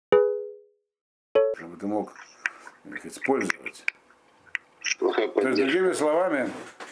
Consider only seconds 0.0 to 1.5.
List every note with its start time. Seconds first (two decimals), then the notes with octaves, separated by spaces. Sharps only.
0.12 G#4 B4
1.35 A4 C#5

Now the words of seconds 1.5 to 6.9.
чтобы ты мог их использовать. То есть, другими словами,